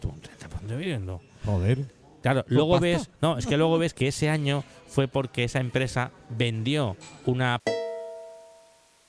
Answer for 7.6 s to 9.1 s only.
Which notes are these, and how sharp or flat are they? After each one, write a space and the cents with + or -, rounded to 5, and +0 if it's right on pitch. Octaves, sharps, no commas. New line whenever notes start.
A#4 +0 E5 +0